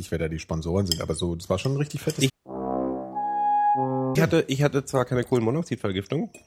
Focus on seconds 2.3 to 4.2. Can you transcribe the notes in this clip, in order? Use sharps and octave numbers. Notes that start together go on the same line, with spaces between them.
C2
G#5
C3